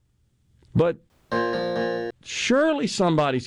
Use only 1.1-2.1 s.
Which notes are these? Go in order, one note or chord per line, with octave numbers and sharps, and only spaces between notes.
A#2 C5
F3
A#2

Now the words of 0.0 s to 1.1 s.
But